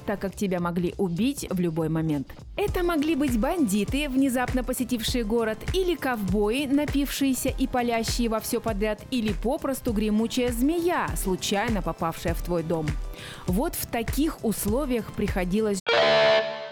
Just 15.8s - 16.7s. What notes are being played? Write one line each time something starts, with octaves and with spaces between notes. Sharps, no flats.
A4 A#4 D5 E5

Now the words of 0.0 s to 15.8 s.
так как тебя могли убить в любой момент. Это могли быть бандиты, внезапно посетившие город, или ковбои, напившиеся и палящие во все подряд, или попросту гремучая змея, случайно попавшая в твой дом. Вот в таких условиях приходилось